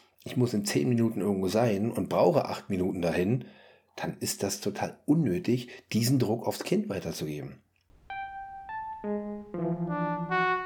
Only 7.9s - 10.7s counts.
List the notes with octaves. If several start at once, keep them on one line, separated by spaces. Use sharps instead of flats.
G5
A5
G#3
E3 F3
D4
F#4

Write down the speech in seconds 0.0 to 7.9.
ich muss in zehn Minuten irgendwo sein und brauche acht Minuten dahin, dann ist das total unnötig, diesen Druck aufs Kind weiterzugeben.